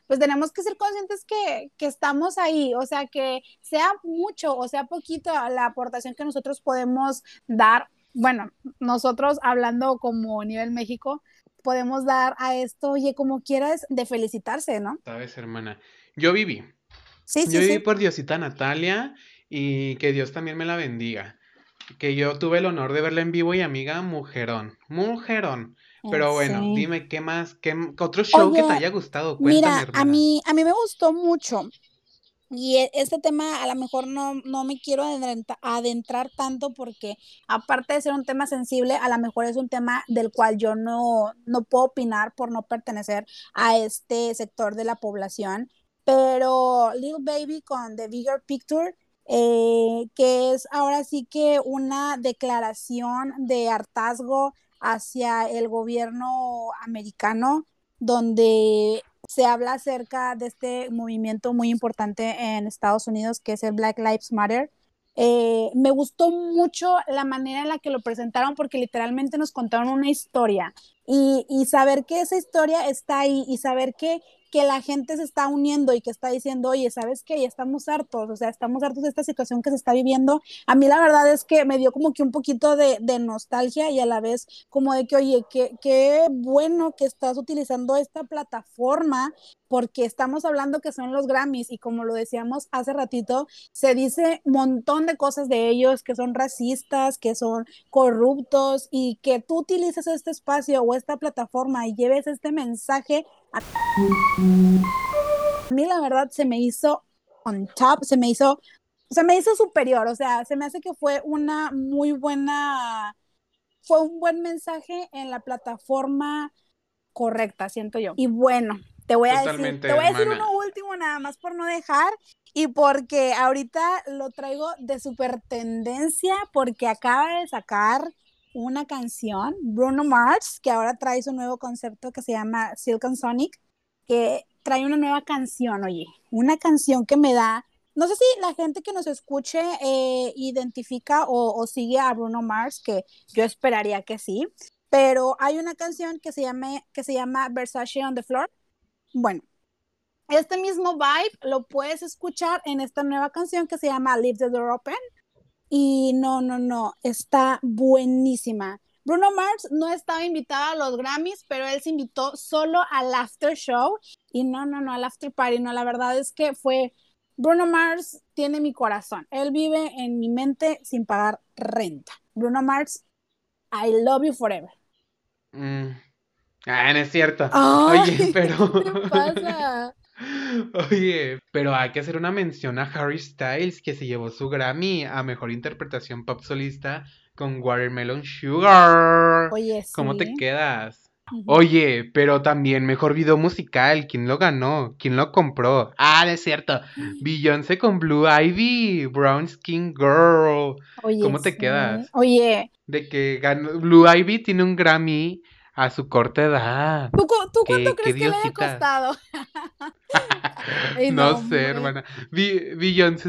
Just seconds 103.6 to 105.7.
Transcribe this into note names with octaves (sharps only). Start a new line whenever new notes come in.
A#5
G3
C#6
F#3
C6
D5